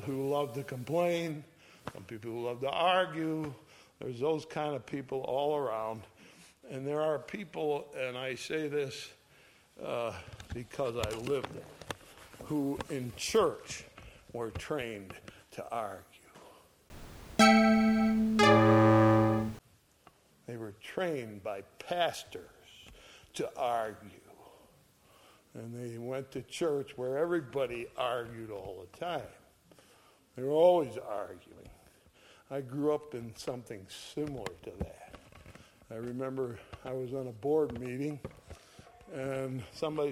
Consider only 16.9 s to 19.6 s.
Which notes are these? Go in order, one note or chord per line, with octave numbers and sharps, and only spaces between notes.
A3 E5 G5 C#7
A2 G#4 D5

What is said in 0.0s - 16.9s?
who love to complain. Some people who love to argue. There's those kind of people all around. And there are people, and I say this uh, because I lived it, who in church were trained to argue.